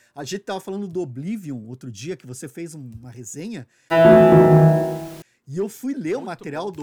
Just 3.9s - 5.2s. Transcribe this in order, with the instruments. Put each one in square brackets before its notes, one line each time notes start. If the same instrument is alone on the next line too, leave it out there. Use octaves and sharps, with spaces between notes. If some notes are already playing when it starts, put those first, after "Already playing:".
Already playing: [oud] E3
[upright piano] F#3 A3
D#3 F#3